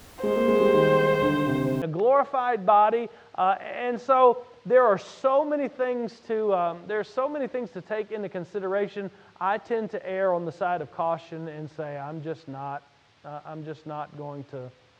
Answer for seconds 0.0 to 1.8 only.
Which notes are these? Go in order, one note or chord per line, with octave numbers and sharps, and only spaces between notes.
G#3 C5
A#3
G#3
G3
D#3
D3
C3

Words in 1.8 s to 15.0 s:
a glorified body. Uh, and so there are so many things to um, there are so many things to take into consideration. I tend to err on the side of caution and say I'm just not uh, I'm just not going to